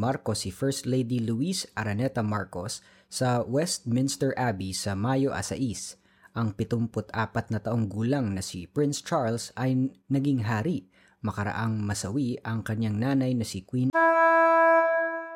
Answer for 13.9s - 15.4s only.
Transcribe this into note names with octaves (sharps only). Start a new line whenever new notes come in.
E4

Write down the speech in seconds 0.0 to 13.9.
Marcos si First Lady Luis Araneta Marcos sa Westminster Abbey sa Mayo Asais. Ang 74 na taong gulang na si Prince Charles ay naging hari makaraang masawi ang kanyang nanay na si Queen